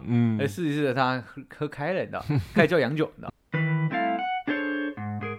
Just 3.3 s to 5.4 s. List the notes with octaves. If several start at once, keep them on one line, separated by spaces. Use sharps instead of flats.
D#3 E3 B4
G3 A3 C4 E4 A4 F5
F#5
D4 G#4 A4 C5 C#5
G#2
G#2 G#4 A#4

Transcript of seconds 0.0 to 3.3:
嗯哎，试一试，他喝喝开了，你知道，开始叫洋酒，你知道。